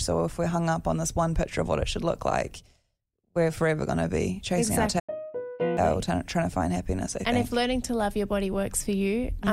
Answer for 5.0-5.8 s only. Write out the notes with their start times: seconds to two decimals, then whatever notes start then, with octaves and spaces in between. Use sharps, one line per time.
5.09 D#5
5.34 B4
5.60 F3 B3 F4 B4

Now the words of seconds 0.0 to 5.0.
So if we're hung up on this one picture of what it should look like, we're forever going to be chasing Exactly.